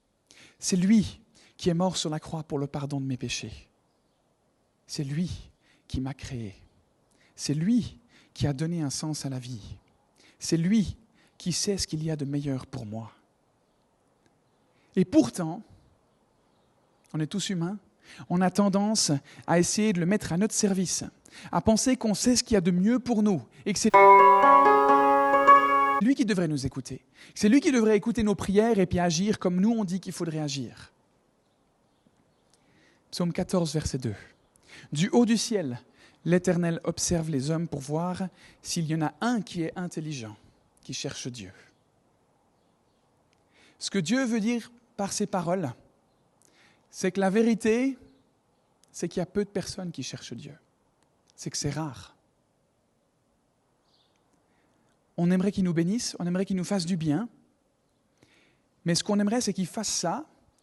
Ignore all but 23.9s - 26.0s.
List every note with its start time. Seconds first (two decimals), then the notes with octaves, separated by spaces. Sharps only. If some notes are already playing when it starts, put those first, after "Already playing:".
23.94 G3
24.19 C#5
24.42 C#4
24.65 G#4
24.88 C#4
25.33 C#5
25.47 C#5